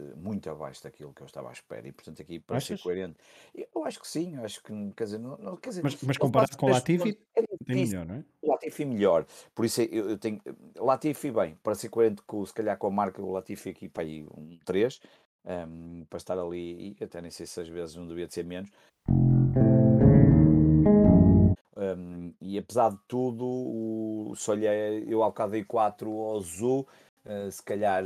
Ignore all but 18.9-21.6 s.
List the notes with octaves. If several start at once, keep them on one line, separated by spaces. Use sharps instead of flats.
F1
A2 C3
D#1 G#1 A2 C#3
D#2
G#3
A1 F#2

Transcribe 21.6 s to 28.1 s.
Um, e apesar de tudo, o, se olhei, eu ao bocado dei 4 ao Zu, uh, se calhar